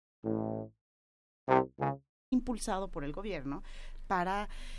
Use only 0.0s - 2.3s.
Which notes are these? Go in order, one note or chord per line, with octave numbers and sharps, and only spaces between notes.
A1 A2
C2 C3
C#2 C#3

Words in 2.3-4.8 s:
impulsado por el gobierno, para...